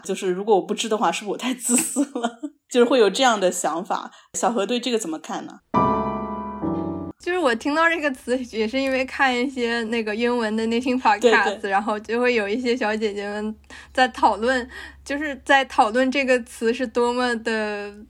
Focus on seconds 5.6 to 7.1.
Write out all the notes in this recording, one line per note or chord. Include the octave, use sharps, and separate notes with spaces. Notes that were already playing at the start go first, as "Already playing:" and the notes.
C#2 B2 A3 B5 D6
F#2 E3 G3 D4